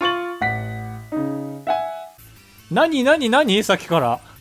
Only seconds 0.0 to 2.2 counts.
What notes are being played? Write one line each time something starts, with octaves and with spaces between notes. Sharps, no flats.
F4 C#6 A6 F#7
A1 F#5 B6
C#3 D#4
E5 F#5 G#5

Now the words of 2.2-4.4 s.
何何何？さっきから。